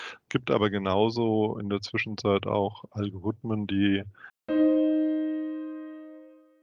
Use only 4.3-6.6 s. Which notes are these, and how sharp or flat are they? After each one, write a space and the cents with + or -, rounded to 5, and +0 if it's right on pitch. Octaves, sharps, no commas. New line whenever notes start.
D#4 +0 C5 +0